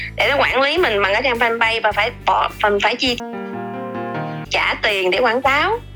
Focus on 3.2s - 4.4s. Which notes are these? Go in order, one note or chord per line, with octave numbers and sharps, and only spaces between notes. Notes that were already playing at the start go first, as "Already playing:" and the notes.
Already playing: A#3
G3
A#2
C4
A#2
D#3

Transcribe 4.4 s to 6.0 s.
trả tiền để quảng cáo